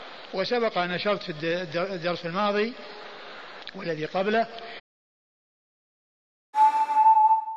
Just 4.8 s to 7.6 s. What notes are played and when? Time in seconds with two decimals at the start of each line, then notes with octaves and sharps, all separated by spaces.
6.55 A5